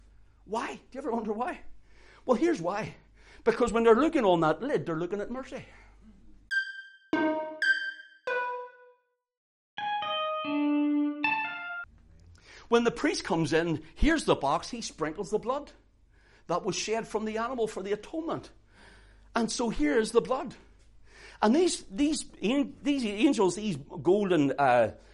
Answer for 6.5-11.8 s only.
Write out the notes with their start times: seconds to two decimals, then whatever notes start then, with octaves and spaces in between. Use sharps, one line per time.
6.51 G6
7.13 D#4
7.62 G6
8.27 B4
9.78 G#5
10.02 D#5
10.45 D4
11.24 A5
11.45 F5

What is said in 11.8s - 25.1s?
When the priest comes in, here's the box, he sprinkles the blood that was shed from the animal for the atonement. And so here is the blood. And these, these, these angels, these golden uh,